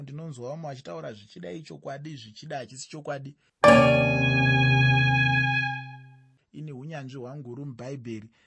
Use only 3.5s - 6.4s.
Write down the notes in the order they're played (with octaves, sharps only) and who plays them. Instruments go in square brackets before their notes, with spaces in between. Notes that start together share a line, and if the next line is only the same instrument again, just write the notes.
[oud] D#2 C#4 [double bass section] C3 [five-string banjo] D5 [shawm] G#5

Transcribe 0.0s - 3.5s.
Ndinonzwa vamwe vachitaura zvichida ichokwadi zvichida hachisi chokwadi.